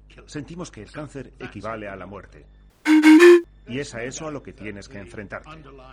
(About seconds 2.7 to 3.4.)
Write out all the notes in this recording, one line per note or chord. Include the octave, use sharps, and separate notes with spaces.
D#4
D#4
F4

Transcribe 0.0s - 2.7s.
Sentimos que el cáncer equivale a la muerte.